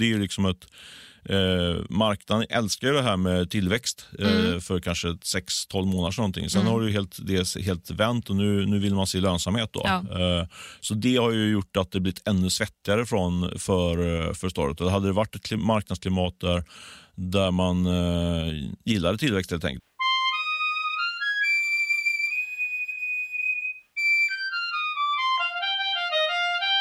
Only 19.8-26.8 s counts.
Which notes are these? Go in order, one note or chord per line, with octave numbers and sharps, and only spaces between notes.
C6
D#6
F6
G#6
D7
D#7
D#7
D7
G6
F6
D#6
D6
C6
F5
F5
G5
G5
F5
D#5
F5
G5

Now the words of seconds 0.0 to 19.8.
det är liksom att Eh, marknaden älskar det här med tillväxt eh, mm. för kanske 6-12 månader sedan. Någonting. Sen mm. har det helt, det helt vänt och nu, nu vill man se lönsamhet. Då. Ja. Eh, så det har ju gjort att det blivit ännu svettigare från, för, för Storytel. Hade det varit ett marknadsklimat där där man eh, gillade tillväxt helt enkelt.